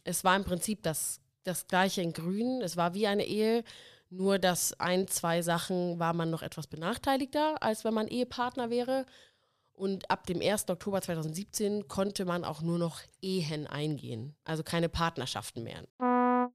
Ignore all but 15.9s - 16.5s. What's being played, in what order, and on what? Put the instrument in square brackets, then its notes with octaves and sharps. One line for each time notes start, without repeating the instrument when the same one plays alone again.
[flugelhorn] B3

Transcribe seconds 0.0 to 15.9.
Es war im Prinzip das, das gleiche in Grün. Es war wie eine Ehe, nur dass ein, zwei Sachen war man noch etwas benachteiligter, als wenn man Ehepartner wäre. Und ab dem 1. Oktober 2017 konnte man auch nur noch Ehen eingehen, also keine Partnerschaften mehr.